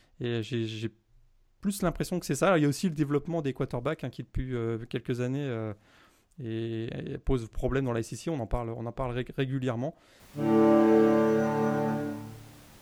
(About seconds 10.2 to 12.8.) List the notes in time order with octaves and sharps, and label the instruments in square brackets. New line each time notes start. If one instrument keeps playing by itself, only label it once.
[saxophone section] A2 D3